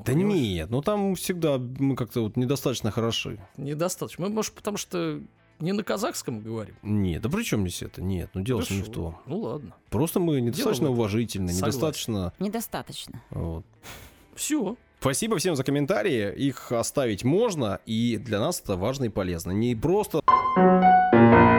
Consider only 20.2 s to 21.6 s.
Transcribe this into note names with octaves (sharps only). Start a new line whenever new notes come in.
C6
F#3
F#5
A#2
A#1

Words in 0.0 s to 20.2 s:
Да понимаешь? нет, ну там всегда мы как-то вот недостаточно хороши. Недостаточно. Мы, может, потому что не на казахском говорим. Нет, да при чем здесь это? Нет, ну дело же не в Хорошо. том. Ну ладно. Просто мы недостаточно этом. уважительны, Согласен. недостаточно... Недостаточно. вот. Все. Спасибо всем за комментарии. Их оставить можно, и для нас это важно и полезно. Не просто